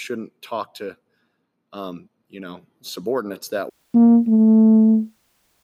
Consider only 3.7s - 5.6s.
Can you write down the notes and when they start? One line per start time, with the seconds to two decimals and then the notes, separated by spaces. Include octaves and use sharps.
3.94 A#3
4.28 A3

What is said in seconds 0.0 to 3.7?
shouldn't talk to, um, you know, subordinates that